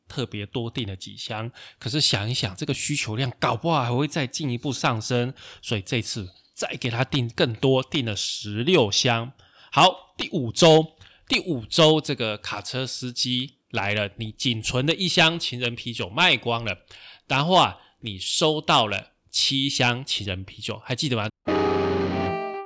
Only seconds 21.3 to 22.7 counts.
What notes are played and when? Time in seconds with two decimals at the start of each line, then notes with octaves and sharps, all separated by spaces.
21.48 F#2 E3 D#4 G4 G#4
22.11 A3 G4